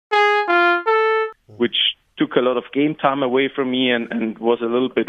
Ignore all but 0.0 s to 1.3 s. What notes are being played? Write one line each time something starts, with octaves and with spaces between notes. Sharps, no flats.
G#4
F4
A4